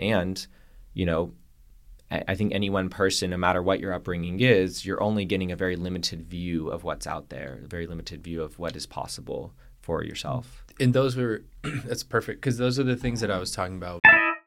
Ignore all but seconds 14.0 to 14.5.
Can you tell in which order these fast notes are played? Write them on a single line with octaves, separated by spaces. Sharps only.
A5 E5 E4 D#5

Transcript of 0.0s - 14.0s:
And you know I think any one person, no matter what your upbringing is, you're only getting a very limited view of what's out there, a very limited view of what is possible for yourself. And those were that's perfect because those are the things that I was talking about